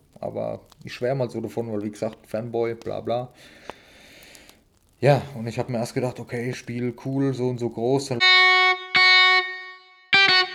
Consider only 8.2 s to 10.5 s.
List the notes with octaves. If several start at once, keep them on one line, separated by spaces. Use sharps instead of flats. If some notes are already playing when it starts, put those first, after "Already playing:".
Already playing: F#4
F#4
G4
F#4